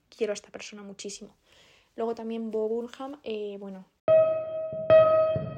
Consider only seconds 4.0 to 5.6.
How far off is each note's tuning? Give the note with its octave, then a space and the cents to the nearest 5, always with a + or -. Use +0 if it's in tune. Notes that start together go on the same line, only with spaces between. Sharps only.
D#5 +40
D#5 +35